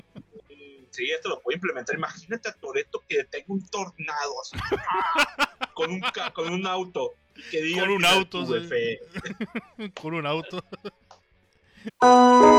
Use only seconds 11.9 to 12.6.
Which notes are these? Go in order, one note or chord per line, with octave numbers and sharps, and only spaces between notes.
B3 B5
D#4 G#4